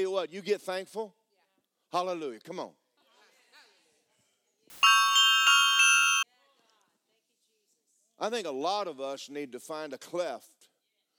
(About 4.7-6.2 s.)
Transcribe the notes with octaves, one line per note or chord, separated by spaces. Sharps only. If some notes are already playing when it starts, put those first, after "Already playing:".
C#6 E6 G6 F7
G7
C#6 F6 F7
E7